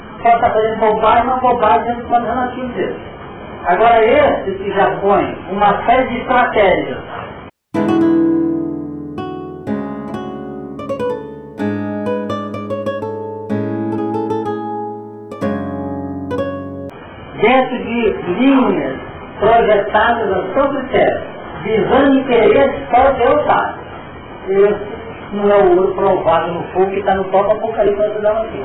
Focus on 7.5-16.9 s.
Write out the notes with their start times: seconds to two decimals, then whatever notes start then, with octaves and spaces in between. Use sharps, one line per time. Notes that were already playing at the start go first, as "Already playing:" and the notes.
7.74 E2 D3 G#3 B3 D4 E4
7.88 F#4
8.01 E4
9.18 F#4
9.67 D2 C#3 G#3 C#4
10.08 E4
10.14 F#4
10.79 D5
10.89 C#5
10.99 B4
11.10 A4
11.58 G#2 G#3 D4
12.06 B4
12.30 D5
12.54 D5
12.70 C#5
12.86 C#5
13.02 A4
13.50 A2 G#3 C#4
13.92 A4
13.98 G#4
14.14 A4
14.30 A4
14.45 G#4
15.31 D5
15.41 F#2 C#3 G#3 D4 C#5
16.31 B4
16.38 C#5